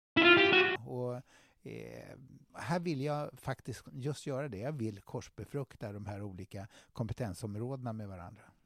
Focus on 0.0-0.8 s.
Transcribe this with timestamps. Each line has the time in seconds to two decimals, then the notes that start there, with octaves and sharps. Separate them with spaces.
0.17 E4
0.21 F4
0.37 G4
0.52 F#4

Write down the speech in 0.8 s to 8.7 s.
Och Eh, här vill jag faktiskt just göra det. Jag vill korsbefrukta de här olika kompetensområdena med varandra.